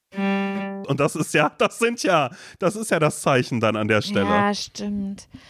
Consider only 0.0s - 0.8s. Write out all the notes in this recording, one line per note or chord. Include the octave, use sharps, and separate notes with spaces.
G3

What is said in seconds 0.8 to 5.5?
Und das ist ja, das sind ja, das ist ja das Zeichen dann an der Stelle. Ja, stimmt.